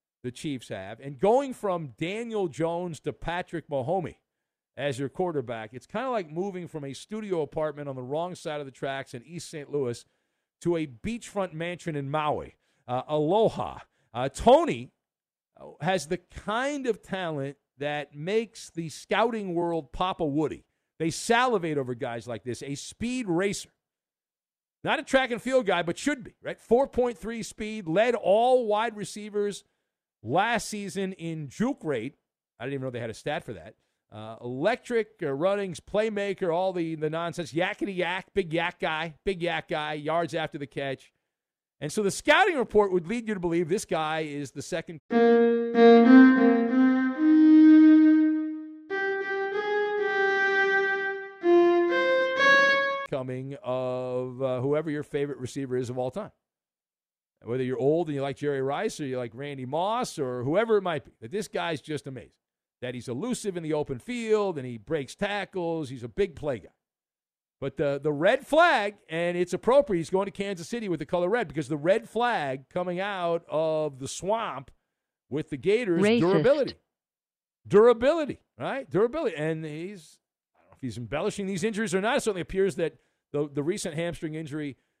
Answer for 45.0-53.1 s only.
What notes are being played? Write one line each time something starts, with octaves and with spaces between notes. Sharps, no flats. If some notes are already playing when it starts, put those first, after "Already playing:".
A#3
A#3
C4
A#3
C4
D#4
G4
G4
G#4
G4
F4
C5
C#5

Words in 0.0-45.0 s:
the Chiefs have. And going from Daniel Jones to Patrick Mahomes as your quarterback, it's kind of like moving from a studio apartment on the wrong side of the tracks in East St. Louis to a beachfront mansion in Maui. Uh, aloha. Uh, Toney has the kind of talent that makes the scouting world pop a Woody. They salivate over guys like this, a speed racer not a track and field guy, but should be, right? 4.3 speed, led all wide receivers last season in juke rate. I didn't even know they had a stat for that. Uh, electric uh, runnings, playmaker, all the, the nonsense. Yakety yak, big yak guy, big yak guy, yards after the catch. And so the scouting report would lead you to believe this guy is the second